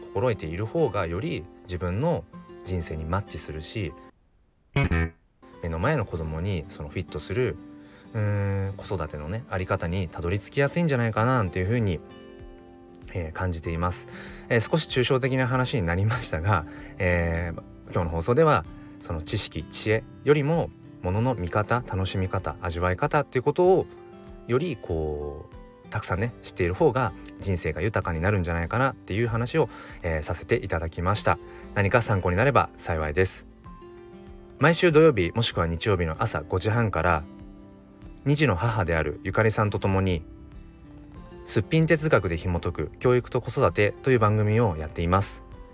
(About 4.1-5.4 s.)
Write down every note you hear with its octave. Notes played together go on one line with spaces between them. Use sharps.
C#3
F2
E2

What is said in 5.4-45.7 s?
目の前の子供にそのフィットする子育てのねあり方にたどり着きやすいんじゃないかなっていうふうに、えー、感じています、えー、少し抽象的な話になりましたが、えー、今日の放送ではその知識知恵よりもものの見方楽しみ方味わい方っていうことをよりこうたくさんね知っている方が人生が豊かになるんじゃないかなっていう話を、えー、させていただきました。何か参考になれば幸いです。毎週土曜日もしくは日曜日の朝5時半から 2児の母であるゆかりさんと共に すっぴん哲学で紐解く教育と子育てという番組をやっています、